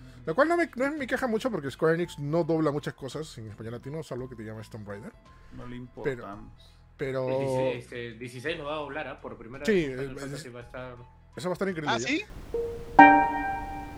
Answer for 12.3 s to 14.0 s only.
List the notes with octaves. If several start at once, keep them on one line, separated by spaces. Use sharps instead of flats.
A#4
D4 G5 A#5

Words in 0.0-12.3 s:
Lo cual no me, no me queja mucho porque Square Enix no dobla muchas cosas en español latino, salvo que te llama Tomb Raider. No le importa. Pero. El 16, lo va a doblar, ¿ah? Por primera sí, vez. Sí, va a estar... Eso va a estar increíble. ¿Ah, sí?